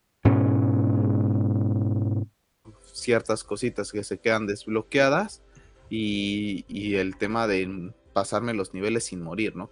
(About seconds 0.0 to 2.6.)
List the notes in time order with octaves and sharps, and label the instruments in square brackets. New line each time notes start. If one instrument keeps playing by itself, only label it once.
[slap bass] G#2 B2 C#4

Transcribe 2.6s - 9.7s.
ciertas cositas que se quedan desbloqueadas y, el tema de pasarme los niveles sin morir, ¿no?